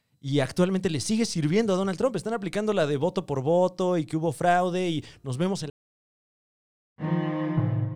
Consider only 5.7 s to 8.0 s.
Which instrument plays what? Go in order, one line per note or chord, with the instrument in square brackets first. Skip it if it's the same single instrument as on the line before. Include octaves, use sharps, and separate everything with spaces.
[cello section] D#3 F3
[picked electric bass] A2 C3 E3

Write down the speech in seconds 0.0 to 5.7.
Y actualmente le sigue sirviendo a Donald Trump. Están aplicando la de voto por voto y que hubo fraude y nos vemos en